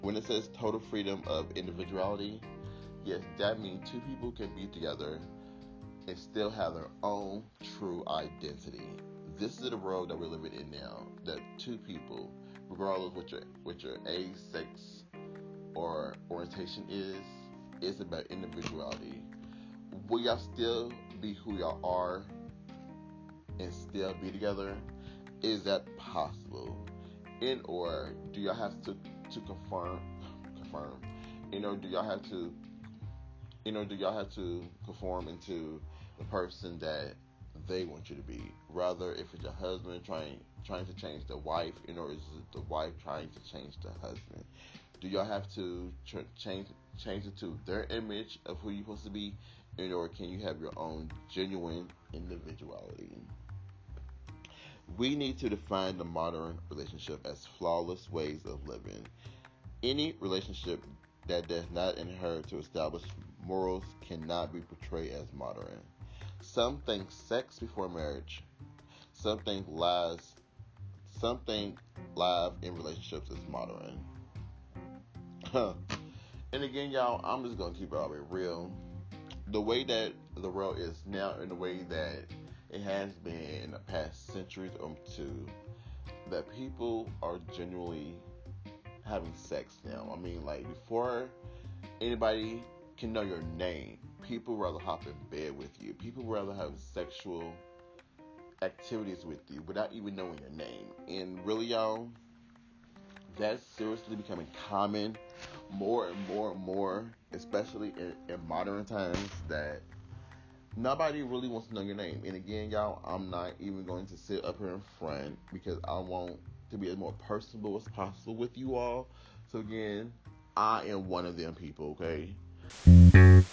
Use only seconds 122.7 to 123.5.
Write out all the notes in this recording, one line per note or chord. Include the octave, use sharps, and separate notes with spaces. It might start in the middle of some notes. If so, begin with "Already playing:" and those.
F2
F#2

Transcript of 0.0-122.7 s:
when it says total freedom of individuality, yes, that means two people can be together and still have their own true identity this is the world that we're living in now. That two people, regardless what your what your age, sex, or orientation is, is about individuality. Will y'all still be who y'all are and still be together? Is that possible? In or do y'all have to to confirm confirm? You know, do y'all have to you know, do y'all have to conform into the person that they want you to be? Rather, if it's your husband trying trying to change the wife, you know, is it the wife trying to change the husband? Do y'all have to ch- change change it to their image of who you're supposed to be, and or can you have your own genuine individuality? We need to define the modern relationship as flawless ways of living. Any relationship that does not adhere to established morals cannot be portrayed as modern. Some think sex before marriage, something lies, something live in relationships is modern. And again, y'all, I'm just gonna keep it all real. The way that the world is now, and the way that it has been in the past centuries um, or two, that people are genuinely having sex now. I mean, like before anybody can know your name, people rather hop in bed with you. People rather have sexual activities with you without even knowing your name. And really, y'all, that's seriously becoming common more and more and more, especially in, in modern times, that nobody really wants to know your name. And again, y'all, I'm not even going to sit up here in front because I want to be as more personable as possible with you all. So again, I am one of them people, okay?